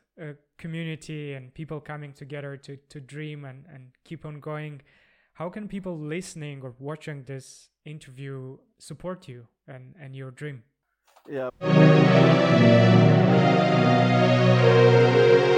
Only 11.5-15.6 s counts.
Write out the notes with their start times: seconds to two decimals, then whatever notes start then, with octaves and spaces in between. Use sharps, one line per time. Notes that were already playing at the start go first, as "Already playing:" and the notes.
11.59 C3 D#3 F#3 C#5 D#5
12.00 C3 E3 D5 E5
12.42 A#2 F#3
12.84 C3 D#3 F#3
13.25 C3 D#3 F#3 D#5 F5
13.67 B2 F#3
14.08 B2 F#3 C#5 D#5
14.50 B2 F#3 A#4 C5
14.91 C#3 F#3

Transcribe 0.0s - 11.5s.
a community and people coming together to, to dream and, and keep on going, how can people listening or watching this interview support you and, and your dream? Yeah,